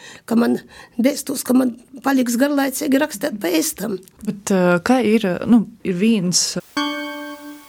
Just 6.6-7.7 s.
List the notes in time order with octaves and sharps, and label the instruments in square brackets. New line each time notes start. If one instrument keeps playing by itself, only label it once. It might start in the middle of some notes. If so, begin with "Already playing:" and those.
[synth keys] D4 C#6 G6